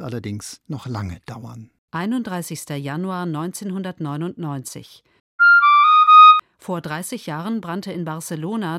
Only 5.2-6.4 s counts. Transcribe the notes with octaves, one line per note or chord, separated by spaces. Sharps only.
F6
D6
D#6
D#6